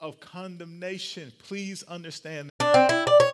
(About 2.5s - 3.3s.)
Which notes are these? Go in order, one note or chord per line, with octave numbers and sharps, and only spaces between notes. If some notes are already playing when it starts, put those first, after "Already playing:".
D4
C4
E4
D5
C#5